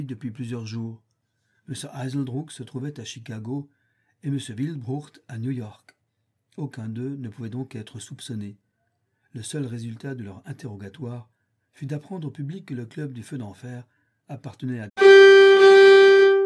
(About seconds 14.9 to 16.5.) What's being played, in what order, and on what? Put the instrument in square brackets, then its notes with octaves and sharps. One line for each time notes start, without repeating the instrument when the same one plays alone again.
[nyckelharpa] G4
G4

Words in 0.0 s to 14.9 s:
depuis plusieurs jours. M. Eiseldruck se trouvait à Chicago et M. Wildbrucht à New York. Aucun d'eux ne pouvait donc être soupçonné. Le seul résultat de leur interrogatoire fut d'apprendre au public que le club du feu d'enfer appartenait à